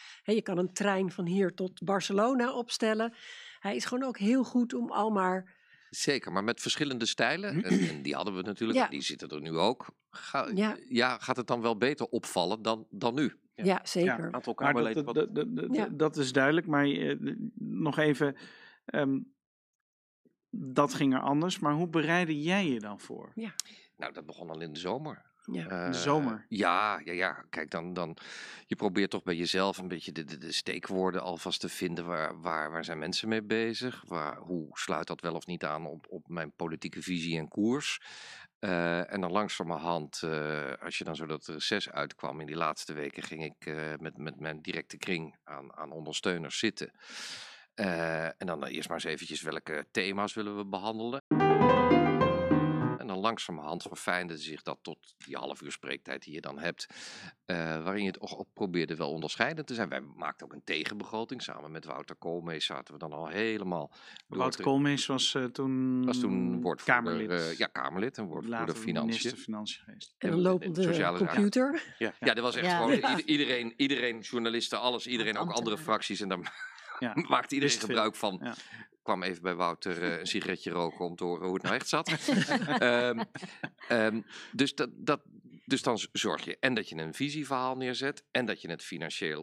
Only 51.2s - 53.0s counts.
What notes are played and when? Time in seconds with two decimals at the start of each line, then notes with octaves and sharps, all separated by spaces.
51.31 D#3 B3
51.40 G4
51.50 G#4
51.61 F2 B3 B4
51.69 C5
51.76 B3 B4
51.90 D#3 B3 F4 F5
52.06 G4 G5
52.21 F2 C5 C6
52.51 D#3 B3
52.81 B2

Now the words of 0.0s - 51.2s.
hè, je kan een trein van hier tot Barcelona opstellen. Hij is gewoon ook heel goed om al maar... Zeker, maar met verschillende stijlen. En, en die hadden we natuurlijk, Ja. die zitten er nu ook. Ga, ja. Ja. gaat het dan wel beter opvallen dan, dan nu? Ja. Ja, zeker. Een aantal Maar Kamerleden. dat, wat- dat, dat, dat, Ja. dat is duidelijk, maar eh, nog even. ehm, dat ging er anders. Maar hoe bereidde jij je dan voor? Nou, dat begon al in de zomer. Ja. In de Eh, zomer? Ja, ja, ja. Kijk, dan, dan, je probeert toch bij jezelf een beetje de, de, de steekwoorden alvast te vinden. Waar, waar, waar zijn mensen mee bezig? Waar, hoe sluit dat wel of niet aan op, op mijn politieke visie en koers? Eh, en dan langzamerhand, eh als je dan zo dat reces uitkwam in die laatste weken, ging ik eh, met, met mijn directe kring aan, aan ondersteuners zitten. Eh, en dan eerst maar eens eventjes welke thema's willen we behandelen.